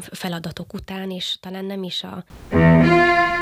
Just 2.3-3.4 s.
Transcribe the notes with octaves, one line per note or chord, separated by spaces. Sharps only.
E2
F4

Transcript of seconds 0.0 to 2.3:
feladatok után, és talán nem is a,